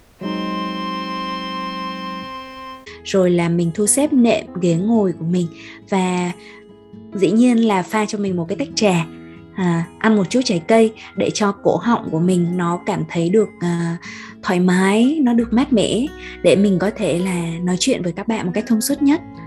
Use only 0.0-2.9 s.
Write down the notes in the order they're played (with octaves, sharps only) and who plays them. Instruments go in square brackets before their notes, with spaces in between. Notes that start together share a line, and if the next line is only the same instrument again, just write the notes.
[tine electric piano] F#3 G#3 D#4 [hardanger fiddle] C4 C6